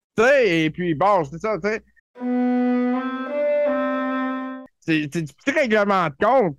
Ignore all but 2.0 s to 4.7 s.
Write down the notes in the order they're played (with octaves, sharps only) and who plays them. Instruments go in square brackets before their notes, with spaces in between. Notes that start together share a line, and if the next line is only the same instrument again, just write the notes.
[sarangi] B3
C4
D4
C4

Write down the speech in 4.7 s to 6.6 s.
C'est du petit règlement de compte.